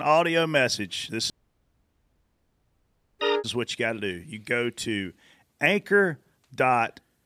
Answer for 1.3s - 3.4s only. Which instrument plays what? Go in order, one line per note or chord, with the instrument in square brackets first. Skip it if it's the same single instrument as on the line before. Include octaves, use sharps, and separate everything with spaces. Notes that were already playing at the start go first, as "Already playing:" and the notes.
[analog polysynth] D4 A#4 [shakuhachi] G#4 [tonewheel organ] A#5 D#6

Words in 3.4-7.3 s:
is what you got to do. You go to anchor.fm